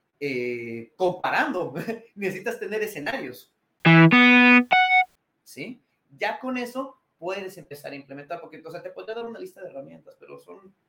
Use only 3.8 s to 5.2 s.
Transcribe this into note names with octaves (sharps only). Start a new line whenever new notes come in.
E3
B3
F#5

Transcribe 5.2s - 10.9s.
¿sí? Ya con eso puedes empezar a implementar, porque entonces te puedo dar una lista de herramientas, pero son